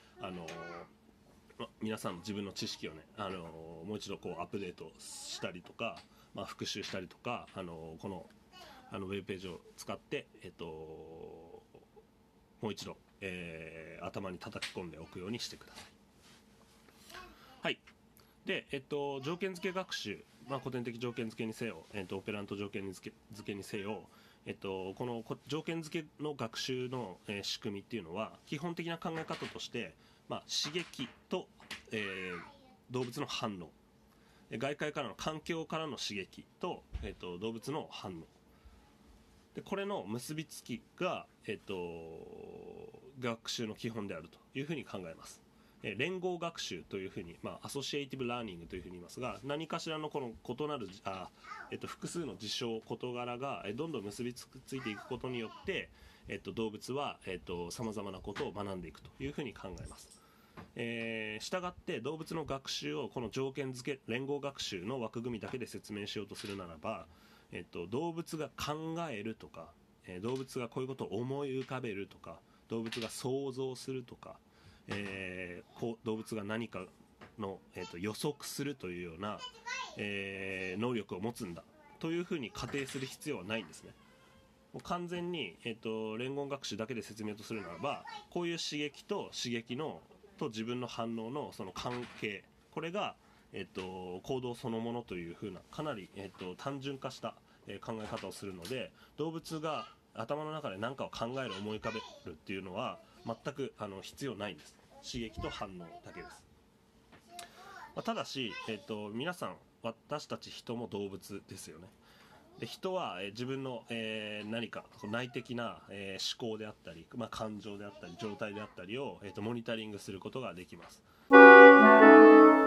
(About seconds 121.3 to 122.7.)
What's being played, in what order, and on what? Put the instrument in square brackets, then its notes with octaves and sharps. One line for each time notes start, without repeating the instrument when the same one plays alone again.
[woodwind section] C#4 F#4 G4 B4
A3
C#4 D#4 A4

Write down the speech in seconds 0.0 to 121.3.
あのま皆さんの自分の知識をね、あのもう一度こうアップデートしたりとか、まあ、復習したりとか、あのこのあのウェブページを使って、えっともう一度、えー頭に叩き込んでおくようにしてください。はい。で、えっと、条件付け学習、まあ、古典的条件付けにせよ、えっと、オペラント条件付け付けにせよ、えっと、この条件付けの学習の、えー仕組みっていうのは基本的な考え方として、まあ、刺激と、えー動物の反応。外界からの環境からの刺激と,、えっと動物の反応。でこれの結びつきが、えっと、学習の基本であるというふうに考えます。連合学習というふうに、まあ、 associative learning というふうに言いますが何かしらのこの異なるあ、えっと、複数の事象事柄がどんどん結びつくついていくことによって、えっと、動物はさまざまなことを学んでいくというふうに考えます。えー、従って動物の学習をこの条件付け連合学習の枠組みだけで説明しようとするならば、えっと、動物が考えるとか、えー動物がこういうことを思い浮かべるとか動物が想像するとか、えーこう動物が何かの、えーと、予測するというような、えー、能力を持つんだというふうに仮定する必要はないんですね。もう完全に、えーと、連言学習だけで説明とするならばこういう刺激と刺激のと自分の反応のその関係これが、えーと、行動そのものというふうなかなり、えー、と単純化した、え考え方をするので動物が頭の中で何かを考える思い浮かべるっていうのは全くあの必要ないんです。刺激と反応だけです、まあ、ただし、えーと、皆さん私たち人も動物ですよね。で人は、えー、自分の、えー、何か内的な、えー、思考であったり、まあ、感情であったり状態であったりを、えーと、モニタリングすることができます。